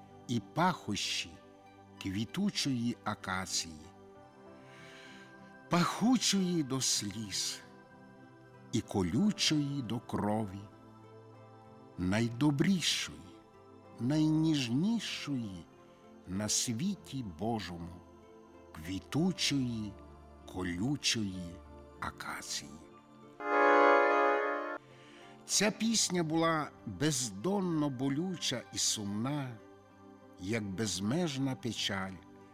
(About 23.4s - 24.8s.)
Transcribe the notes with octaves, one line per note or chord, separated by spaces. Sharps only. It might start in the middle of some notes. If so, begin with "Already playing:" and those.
Already playing: D4 F4 G#4
B4 C#5
D5
C#5 D#5
D4 F4 A4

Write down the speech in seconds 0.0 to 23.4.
і пахощі квітучої акації пахучої до сліз і колючої до крові, найдобрішої, найніжнішої на світі Божому, квітучої, колючої акації.